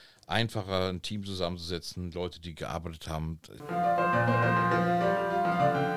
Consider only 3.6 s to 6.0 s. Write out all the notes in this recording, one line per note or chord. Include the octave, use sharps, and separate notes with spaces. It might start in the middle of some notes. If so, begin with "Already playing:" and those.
Already playing: D3
F3 F5
F4 D5
F3 C5
A#2 D5
A#3 C5
F3 C5
F3
F3
F4
G3 D5
G3
F4
F3
F5
D3 D5
D3 G5